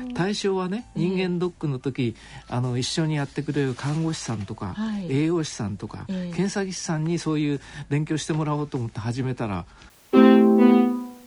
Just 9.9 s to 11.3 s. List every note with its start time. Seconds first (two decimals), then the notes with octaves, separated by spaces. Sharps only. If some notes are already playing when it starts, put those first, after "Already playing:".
10.13 A3 C4 E4 G4
10.59 B3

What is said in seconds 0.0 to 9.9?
対象はね人間ドックの時、えー、あの一緒にやってくれる看護師さんとか、はい、栄養士さんとか、えー、検査技師さんにそういう勉強してもらおうと思って始めたら